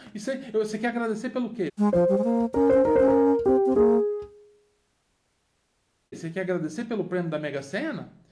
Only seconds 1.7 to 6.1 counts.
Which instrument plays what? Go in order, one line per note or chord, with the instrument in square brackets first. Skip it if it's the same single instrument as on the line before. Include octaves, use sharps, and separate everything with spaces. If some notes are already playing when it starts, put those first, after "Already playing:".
[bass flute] G#3
[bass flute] F3 [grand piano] C5
[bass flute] G3
G#3
A#3
[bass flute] C#4 [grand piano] A#4
[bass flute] C#4 [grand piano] C5
[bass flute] D#4 [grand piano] A#4
[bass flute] C#4 [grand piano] C5
[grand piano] A#4
[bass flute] C4 [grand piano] G4
[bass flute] C4
[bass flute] A#3 [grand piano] G#4